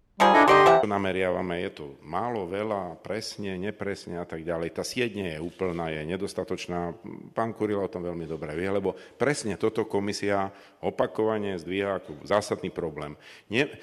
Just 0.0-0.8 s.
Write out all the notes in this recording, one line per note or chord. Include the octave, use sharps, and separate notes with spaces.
D#3 F3 G3 G#4
D4 E4 A4 D#5
D3 D#3 G4 D5 D#5 C6
C3 E3 E5 F#5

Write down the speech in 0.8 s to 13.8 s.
nameriavame, je to málo, veľa, presne, nepresne a tak ďalej. Tá sieť nie je úplná, je nedostatočná. Pán Kuril o tom veľmi dobre vie, lebo presne toto komisia opakovane zdvíha ako zásadný problém. Nie,